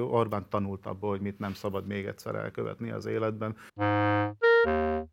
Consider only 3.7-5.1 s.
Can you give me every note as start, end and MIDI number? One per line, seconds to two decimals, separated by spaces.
3.79 4.26 44
4.43 4.62 70
4.66 4.99 39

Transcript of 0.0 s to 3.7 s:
Orbán tanult abból, hogy mit nem szabad még egyszer elkövetni az életben.